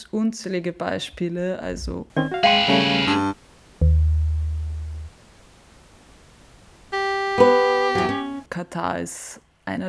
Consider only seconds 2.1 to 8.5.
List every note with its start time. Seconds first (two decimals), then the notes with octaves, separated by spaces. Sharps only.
2.17 D#3 C4 C#4 D5
2.32 F#4 F5
2.43 G#3 G#4 B4 F5 G5 C6
2.68 C#3 G3 A3 C#4
3.07 G2
3.81 D#2
6.93 G4
7.38 B3 B4
7.95 E2 F#3
8.09 C#4